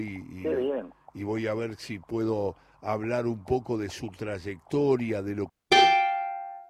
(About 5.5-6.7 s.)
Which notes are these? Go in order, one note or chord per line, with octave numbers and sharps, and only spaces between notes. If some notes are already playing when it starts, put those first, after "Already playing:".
F5 G5 A5 D6